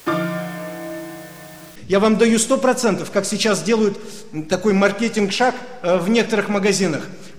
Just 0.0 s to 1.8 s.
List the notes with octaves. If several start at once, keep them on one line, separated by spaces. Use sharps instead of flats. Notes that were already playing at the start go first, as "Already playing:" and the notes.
D3 E3 F3 D#4 D6 F6